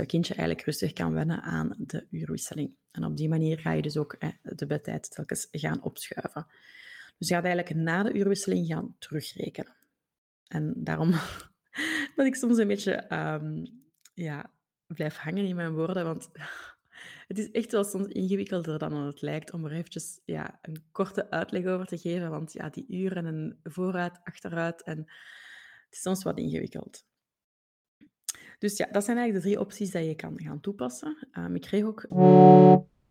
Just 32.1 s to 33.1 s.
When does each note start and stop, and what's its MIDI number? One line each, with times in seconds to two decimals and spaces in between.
32.13 32.74 50
32.13 32.74 54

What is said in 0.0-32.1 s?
kindje eigenlijk rustig kan wennen aan de uurwisseling. En op die manier ga je dus ook de bedtijd telkens gaan opschuiven. Dus je gaat eigenlijk na de uurwisseling gaan terugrekenen. En daarom dat ik soms een beetje um, ja, blijf hangen in mijn woorden, want het is echt wel soms ingewikkelder dan het lijkt om er eventjes ja, een korte uitleg over te geven, want ja, die uren en vooruit, achteruit, en het is soms wat ingewikkeld. Dus ja, dat zijn eigenlijk de drie opties die je kan gaan toepassen. Um, ik kreeg ook